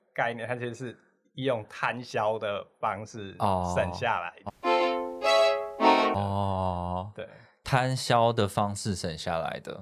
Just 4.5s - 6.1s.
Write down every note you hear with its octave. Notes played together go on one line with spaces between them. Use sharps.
C4 F4 A4
G#4 C#5 E5
A3 C4 D#4 F#4 A#4